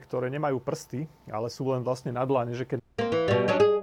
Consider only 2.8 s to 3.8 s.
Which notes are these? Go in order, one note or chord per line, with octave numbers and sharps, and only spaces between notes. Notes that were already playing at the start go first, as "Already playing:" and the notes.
A#3 C4
E3
B2 G3
F#3 C#4 D4
G#4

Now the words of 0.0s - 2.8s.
ktoré nemajú prsty, ale sú len vlastne na dlane. Že keď